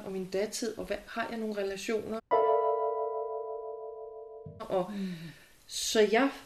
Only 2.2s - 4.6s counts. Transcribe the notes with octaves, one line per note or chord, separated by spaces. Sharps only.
A4 A#4 D5 E5 F5 B5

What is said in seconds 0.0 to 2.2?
og min datid, og hvad, har jeg nogle relationer,